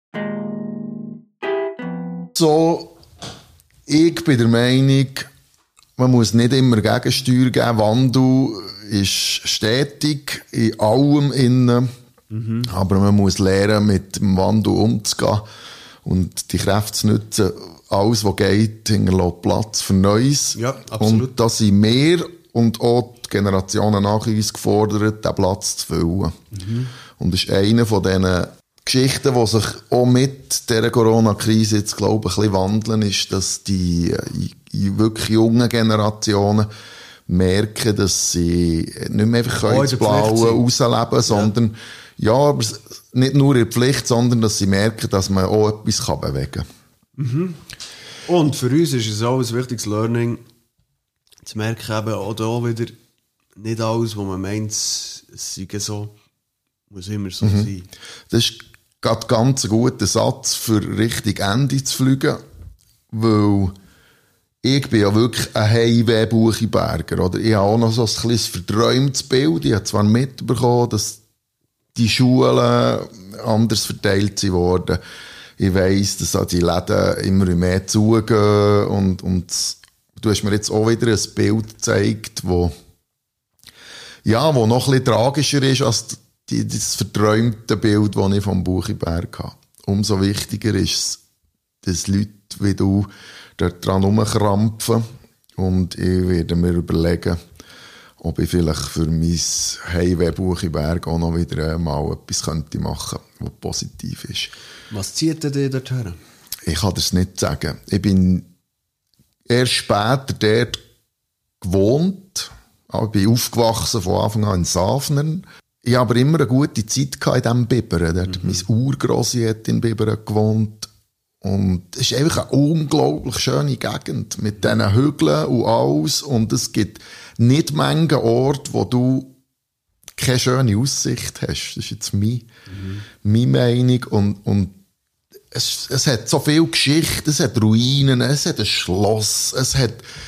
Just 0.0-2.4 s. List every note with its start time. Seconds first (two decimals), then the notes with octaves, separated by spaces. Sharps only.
0.14 D#2 A#2 G#3
1.43 E4 G4 G#4
1.79 F2 B3